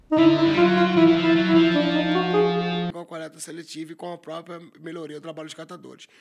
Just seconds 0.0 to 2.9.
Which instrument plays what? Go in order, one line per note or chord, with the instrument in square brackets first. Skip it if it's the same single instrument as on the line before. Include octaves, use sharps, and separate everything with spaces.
[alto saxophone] D#4
[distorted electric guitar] D3 [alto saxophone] E4
[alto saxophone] E4
[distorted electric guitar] G3
[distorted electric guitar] F#3 [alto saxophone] F4
[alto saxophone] F4
[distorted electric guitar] E3 [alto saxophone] E4
[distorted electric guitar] E3
F3
[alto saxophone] E4
[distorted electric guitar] F#3
[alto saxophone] E4
[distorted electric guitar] F3
[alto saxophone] D4
D#4
F#4
G#4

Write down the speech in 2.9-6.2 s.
com a coleta seletiva e com a própria melhoria do trabalho dos catadores.